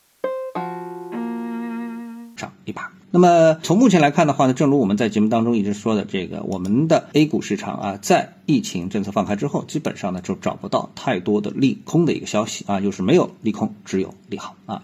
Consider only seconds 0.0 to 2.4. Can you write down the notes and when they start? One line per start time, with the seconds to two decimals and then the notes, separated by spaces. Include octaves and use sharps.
0.24 C5
0.55 F3 F#4
1.12 A#3